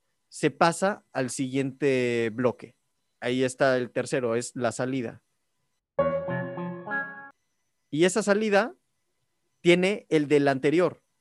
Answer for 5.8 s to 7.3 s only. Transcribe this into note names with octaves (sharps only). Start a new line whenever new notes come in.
E2 C#5
C3 F3
F3
G#3 C#4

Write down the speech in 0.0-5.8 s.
se pasa al siguiente bloque. Ahí está el tercero, es la salida.